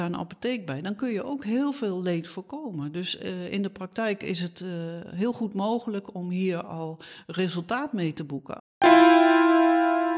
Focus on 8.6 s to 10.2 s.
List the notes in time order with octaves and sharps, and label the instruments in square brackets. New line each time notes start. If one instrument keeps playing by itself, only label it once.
[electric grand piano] E4 F4 G5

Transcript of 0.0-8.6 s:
daar een apotheek bij, dan kun je ook heel veel leed voorkomen. Dus in de praktijk is het heel goed mogelijk om hier al resultaat mee te boeken.